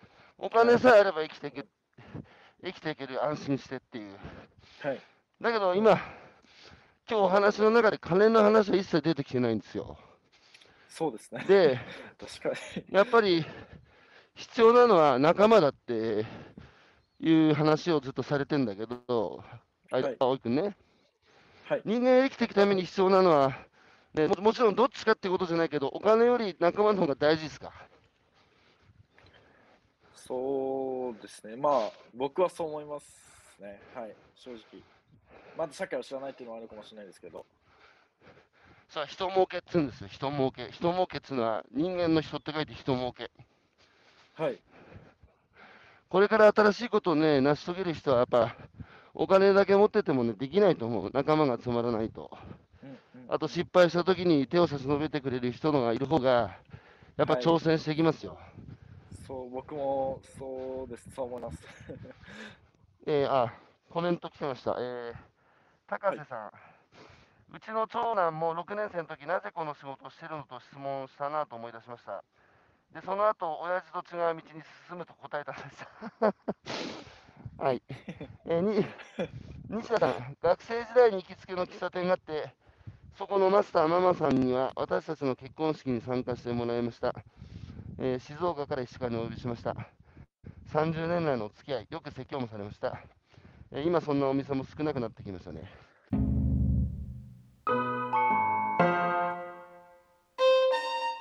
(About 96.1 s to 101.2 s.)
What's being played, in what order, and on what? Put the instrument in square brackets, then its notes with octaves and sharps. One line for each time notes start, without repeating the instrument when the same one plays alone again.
[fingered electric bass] D1 B1 G#3 C4
[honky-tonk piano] B2 B4 D#6
[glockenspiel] A5 C#6 C#7
[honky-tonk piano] G#1 [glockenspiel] A5 B5
[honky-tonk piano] F3 C5 F5 [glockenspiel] D#6 B6
[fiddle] C5
A#5